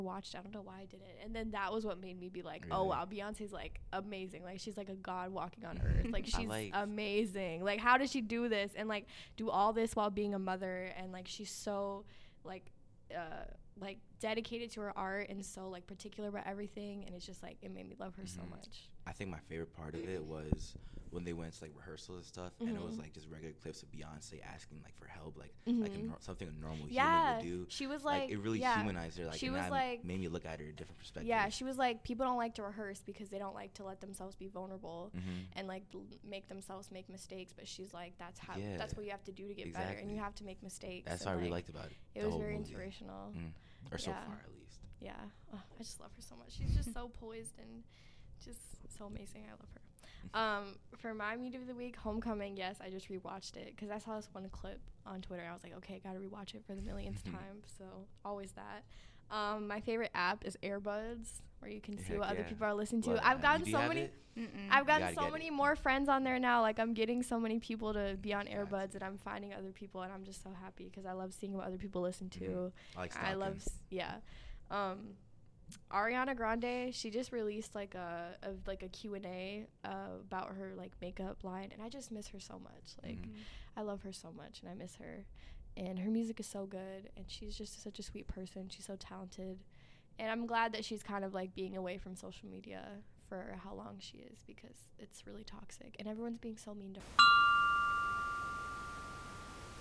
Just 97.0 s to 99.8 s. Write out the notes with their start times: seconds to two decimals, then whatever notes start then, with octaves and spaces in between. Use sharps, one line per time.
97.19 D6 F6 F7